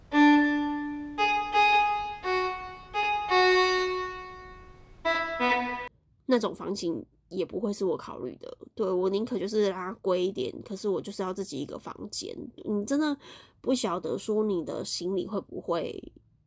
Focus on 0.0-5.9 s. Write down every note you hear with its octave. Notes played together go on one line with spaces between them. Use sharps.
D4
G#4
G#4
F#4
G#4
F#4
E4
B3